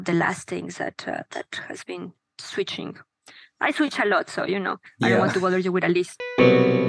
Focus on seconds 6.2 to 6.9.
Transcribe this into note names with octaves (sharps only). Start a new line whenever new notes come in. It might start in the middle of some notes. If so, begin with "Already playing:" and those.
Already playing: B4
C2 B2 F#3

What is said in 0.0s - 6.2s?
the last things that uh, that has been switching. I switch a lot, so you know I don't want to bother you with a list,